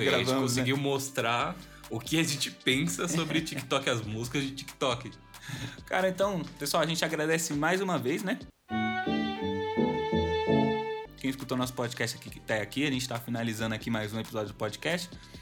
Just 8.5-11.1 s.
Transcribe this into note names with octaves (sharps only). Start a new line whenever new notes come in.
A2 F#4
E3 A3 D4 G4
G2 A4
D#3 G3 B3 D#4
E2
C#3 E3 A3